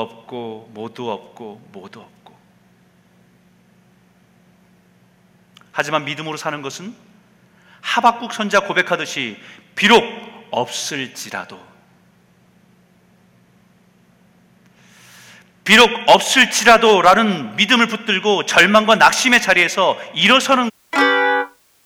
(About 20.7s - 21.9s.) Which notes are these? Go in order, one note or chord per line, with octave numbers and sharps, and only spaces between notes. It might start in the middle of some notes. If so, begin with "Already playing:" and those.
C#4 E4 G4 B4